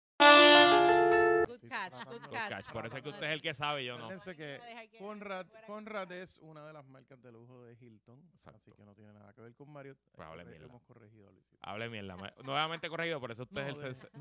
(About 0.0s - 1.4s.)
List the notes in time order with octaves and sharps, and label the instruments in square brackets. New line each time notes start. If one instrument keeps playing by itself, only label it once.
[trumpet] D4 [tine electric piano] E4 E5
[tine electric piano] F4 F5
F4 F5
G#4 G#5
A4 A5
A4 A5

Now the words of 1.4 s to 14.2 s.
Good catch, good Good catch. catch. Por eso es que usted es el que sabe yo no. Acuérdense que Conrad, Conrad es una de las marcas de lujo de Hilton, así que no tiene nada que ver con Marriott. Pues hable mierda. Hemos corregido, Luisito. Hable mierda. me- Nuevamente corregido, por eso usted No, es el sensei.